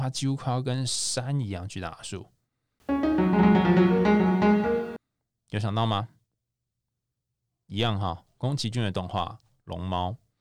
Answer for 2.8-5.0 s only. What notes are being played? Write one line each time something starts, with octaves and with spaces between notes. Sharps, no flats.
C#4
D#4
F#3
G#3
F#3
G#3
F#3
F3
F#3
A#3
G#3
F#3
G#3
A#3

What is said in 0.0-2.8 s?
它几乎快要跟山一样巨大的树，